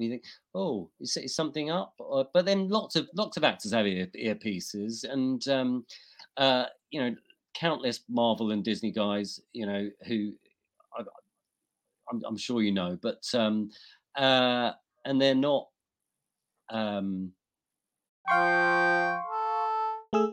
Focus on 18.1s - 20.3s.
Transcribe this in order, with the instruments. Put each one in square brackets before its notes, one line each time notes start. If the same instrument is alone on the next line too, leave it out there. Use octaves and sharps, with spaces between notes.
[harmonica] F3 G5 [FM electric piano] F5 C6 C#6
[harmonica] A4
[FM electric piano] A3 G#4 E6